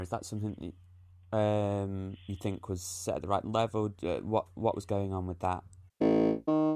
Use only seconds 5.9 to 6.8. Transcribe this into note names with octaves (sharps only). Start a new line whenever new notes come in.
A1
D#3